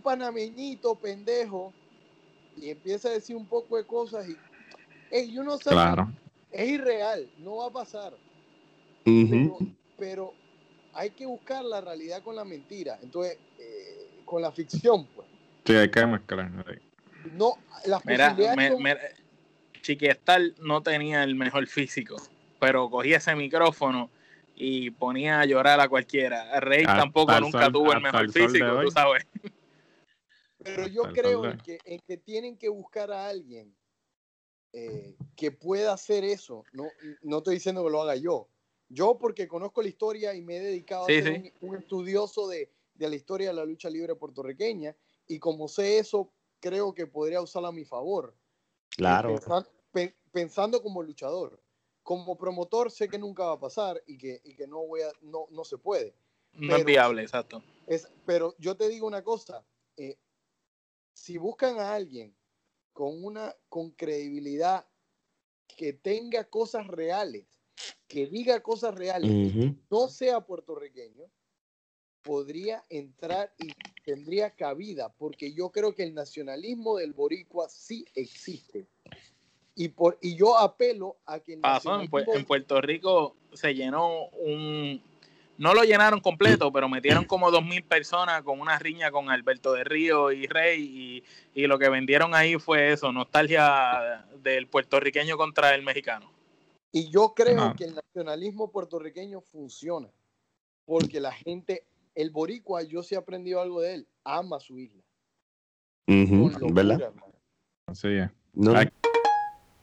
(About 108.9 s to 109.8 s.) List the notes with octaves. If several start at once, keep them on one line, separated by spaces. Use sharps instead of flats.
A#4
A#4
G#5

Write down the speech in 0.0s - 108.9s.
panameñito pendejo y empieza a decir un poco de cosas y, hey, yo no sé, es irreal, no va a pasar pero hay que buscar la realidad con la mentira. Entonces, eh, con la ficción, pues. Sí, hay que mezclar. No, las mira, Chiquiestal no tenía el mejor físico, pero cogía ese micrófono y ponía a llorar a cualquiera. Rey tampoco nunca tuvo el mejor físico, tú sabes. Pero yo creo en que, en que, tienen que buscar a alguien eh, que pueda hacer eso. No, no estoy diciendo que lo haga yo, yo porque conozco la historia y me he dedicado a ser Un, estudioso de, la historia de la lucha libre puertorriqueña y como sé eso, creo que podría usarla a mi favor. Claro. Pensando, como luchador. Como promotor sé que nunca va a pasar y que, que no, voy a, no, no se puede. No es viable, exacto. Es, pero yo te digo una cosa, eh, si buscan a alguien con una con credibilidad que tenga cosas reales que diga cosas reales, no sea puertorriqueño, podría entrar y tendría cabida, porque yo creo que el nacionalismo del boricua sí existe. Y, por, y yo apelo a que... en, Puerto Rico se llenó un... No lo llenaron completo, pero metieron como dos mil personas con una riña con Alberto de Río y Rey y, y lo que vendieron ahí fue eso, nostalgia del puertorriqueño contra el mexicano. Y yo creo que el nacionalismo puertorriqueño funciona, porque la gente, el boricua, yo sí he aprendido algo de él, ama su isla. ¿Verdad? Sí, hay,